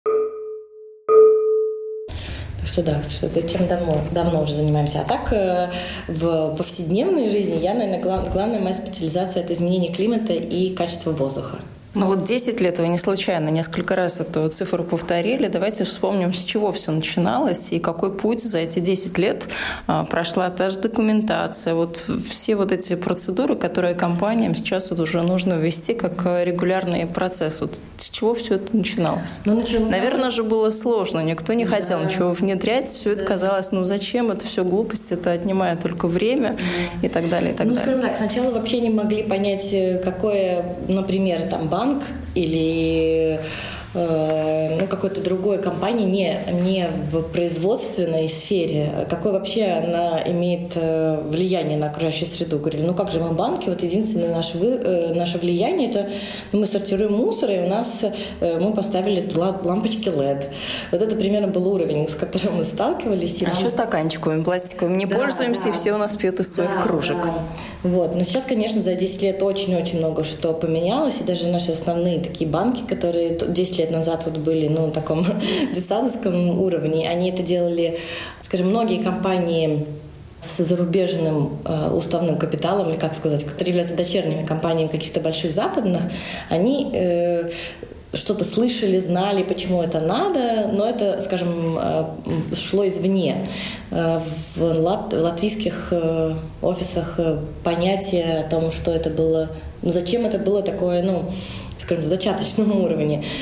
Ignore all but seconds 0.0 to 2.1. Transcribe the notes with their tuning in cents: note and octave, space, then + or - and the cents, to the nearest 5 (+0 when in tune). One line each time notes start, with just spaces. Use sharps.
A4 -35
A4 -20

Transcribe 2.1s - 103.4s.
Так что да, что этой темой давно, давно уже занимаемся. А так э, в повседневной жизни я, наверное, глав, главная моя специализация– это изменение климата и качество воздуха. Ну вот 10 лет вы не случайно несколько раз эту цифру повторили. Давайте вспомним, с чего все начиналось и какой путь за эти 10 лет а, прошла та же документация. Вот все вот эти процедуры, которые компаниям сейчас вот уже нужно ввести как регулярный процесс. Вот с чего все это начиналось? Ну, начиналось... Наверное же было сложно. Никто не хотел да. ничего внедрять. Все это казалось, ну зачем? Это все глупость, это отнимает только время да. и так далее, и так ну, далее. Скажем так, сначала вообще не могли понять, э, какое, например, там банк или Э, ну, какой-то другой компании, не, не в производственной сфере, какое вообще она имеет э, влияние на окружающую среду. Говорили, ну как же мы банки, вот единственное наше, вы, э, наше влияние, это мы сортируем мусор, и у нас мы поставили лампочки LED. Вот это примерно был уровень, с которым мы сталкивались. А нам... еще стаканчиками пластиковыми не да, пользуемся, да. и все у нас пьют из своих да, кружек. Да. Вот. Но сейчас, конечно, за 10 лет очень-очень много что поменялось, и даже наши основные такие банки, которые 10 лет назад вот были ну, на таком детсадовском уровне. Они это делали, скажем, многие компании с зарубежным э, уставным капиталом, или как сказать, которые являются дочерними компаниями каких-то больших западных, они э, что-то слышали, знали, почему это надо, но это, скажем, э, шло извне. Э, в латвийских э, офисах понятие о том, что это было, ну, зачем это было такое, ну, скажем, зачаточном уровне.